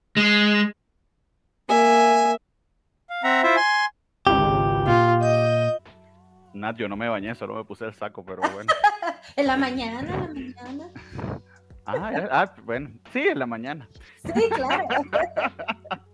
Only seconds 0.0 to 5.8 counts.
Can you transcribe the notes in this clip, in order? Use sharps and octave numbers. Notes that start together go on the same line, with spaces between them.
G#3
A#3 E5 G#5
F5
C4 E5 F#5 A#5
E4 F4 C5 E5
G#5 C6
G#1 C#2 G4
A#2 F4
D#5 G6